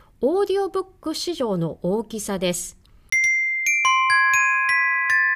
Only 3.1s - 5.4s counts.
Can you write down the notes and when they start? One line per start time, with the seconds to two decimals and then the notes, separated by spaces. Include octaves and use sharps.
3.12 C7
3.24 C7
3.66 D7
3.85 C6
4.10 G#6
4.34 D#7
4.69 B6
5.10 A6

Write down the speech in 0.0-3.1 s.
オーディオブック市場の大きさです。